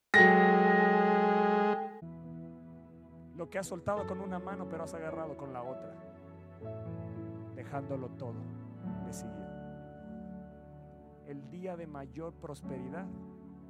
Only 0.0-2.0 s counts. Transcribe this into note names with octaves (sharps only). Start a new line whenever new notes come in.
F#3 G#3 A4 G5 G#5 A#6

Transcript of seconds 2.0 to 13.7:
Lo que has soltado con una mano, pero has agarrado con la otra, dejándolo todo, le siguió. el día de mayor prosperidad,